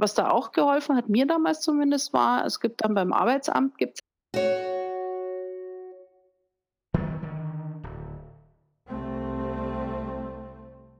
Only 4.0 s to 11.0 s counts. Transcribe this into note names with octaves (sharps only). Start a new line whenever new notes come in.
F#4 C#5
D#3 F#3 G3 B3
D3 D#3
D1
C2 A3 C4